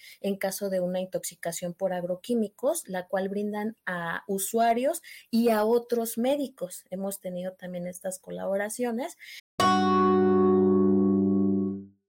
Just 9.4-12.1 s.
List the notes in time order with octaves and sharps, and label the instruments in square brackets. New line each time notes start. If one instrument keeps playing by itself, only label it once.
[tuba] G2 [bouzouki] F#4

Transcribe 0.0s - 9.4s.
en caso de una intoxicación por agroquímicos, la cual brindan a usuarios y a otros médicos. Hemos tenido también estas colaboraciones